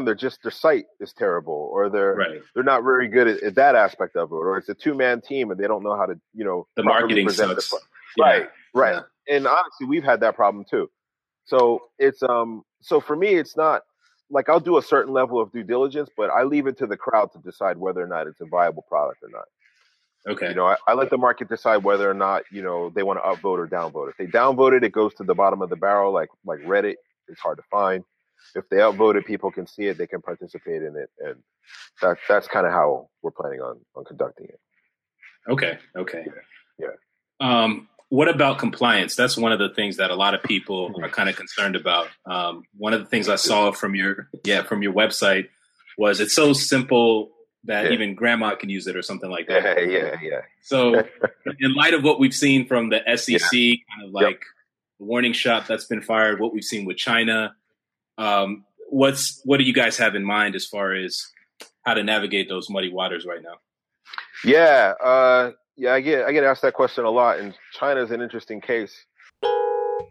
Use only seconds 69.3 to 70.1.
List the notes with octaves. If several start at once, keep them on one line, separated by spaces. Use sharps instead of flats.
G#4 A#4 B4 G#5